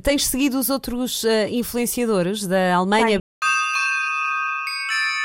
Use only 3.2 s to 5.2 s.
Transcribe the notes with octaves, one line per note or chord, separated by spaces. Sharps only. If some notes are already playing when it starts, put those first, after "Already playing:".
C#6 D#6 G6 E7
C#6 D#7
C#7
E6 A6 D7